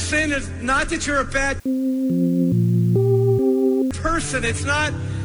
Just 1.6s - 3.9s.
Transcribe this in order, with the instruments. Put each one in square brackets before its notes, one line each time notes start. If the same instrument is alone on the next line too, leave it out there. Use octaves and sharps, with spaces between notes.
[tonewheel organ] C4
F3
A#2
G4
C4